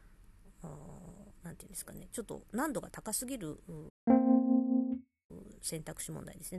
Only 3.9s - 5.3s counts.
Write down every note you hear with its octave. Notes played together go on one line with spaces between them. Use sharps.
A#3 C4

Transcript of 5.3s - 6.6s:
選択肢問題ですね。